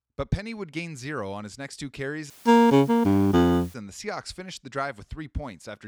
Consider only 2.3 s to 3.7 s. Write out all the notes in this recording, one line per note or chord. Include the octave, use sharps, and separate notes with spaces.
A#3
C#3
A#3
G2
F2